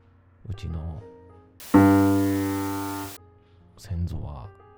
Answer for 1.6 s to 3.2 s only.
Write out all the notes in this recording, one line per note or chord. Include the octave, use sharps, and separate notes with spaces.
G2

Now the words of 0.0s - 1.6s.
うちの